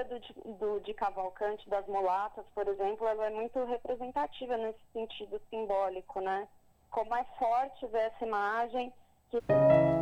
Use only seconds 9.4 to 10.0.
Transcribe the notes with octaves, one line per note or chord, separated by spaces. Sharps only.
C#3 D#5
E3 E5